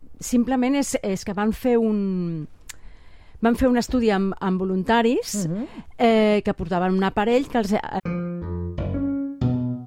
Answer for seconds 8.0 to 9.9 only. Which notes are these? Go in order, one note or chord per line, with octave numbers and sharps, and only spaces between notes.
F3
F2
F#1
C#4
B2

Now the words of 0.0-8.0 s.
simplement és, és que van fer un van fer un estudi amb, amb voluntaris uh -huh. eh, que portaven un aparell que els, eh,